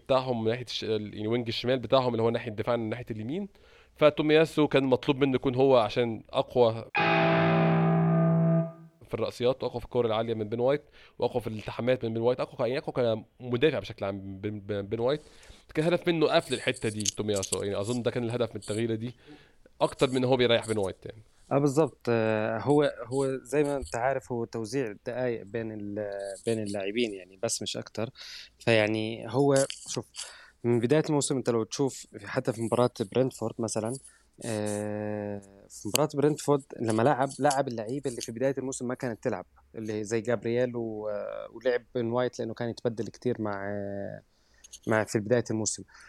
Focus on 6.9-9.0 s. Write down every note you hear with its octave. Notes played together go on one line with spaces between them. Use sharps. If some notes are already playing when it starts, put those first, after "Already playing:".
E3 G4 G#5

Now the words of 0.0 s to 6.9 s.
بتاعهم من ناحيه. يعني wing الشمال بتاعهم اللي هو ناحية الدفاع من ناحية اليمين. فتومياسو كان مطلوب منه يكون هو عشان أقوى